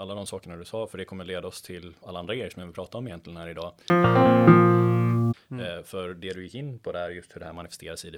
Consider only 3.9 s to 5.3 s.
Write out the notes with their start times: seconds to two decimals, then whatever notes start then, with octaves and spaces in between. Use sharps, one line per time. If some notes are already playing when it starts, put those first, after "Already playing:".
Already playing: F3
4.04 A#2 A#3
4.15 C4
4.25 A#2 A#3
4.47 F3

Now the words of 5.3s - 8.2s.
Mm. Eh, för det du gick in på där, just hur det här manifesteras i det